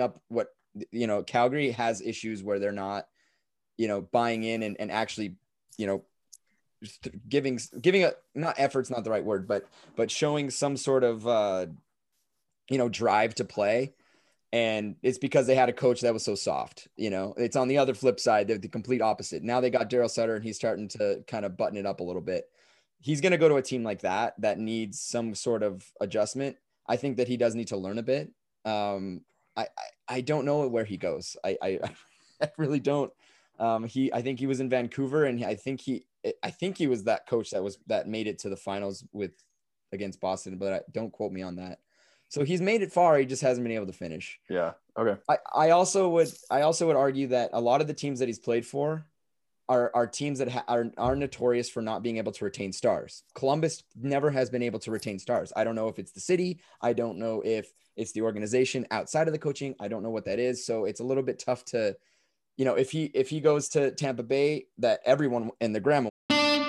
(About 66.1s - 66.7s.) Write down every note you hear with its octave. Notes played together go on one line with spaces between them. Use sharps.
D4